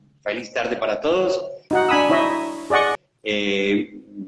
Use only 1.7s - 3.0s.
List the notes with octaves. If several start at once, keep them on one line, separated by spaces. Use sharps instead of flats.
D#4 F#4 F#5
D4 G#5 B5 D#6 E6
D#4 E4 C#5 D#5 E5
G#4 D5 D#5 F#5 C#6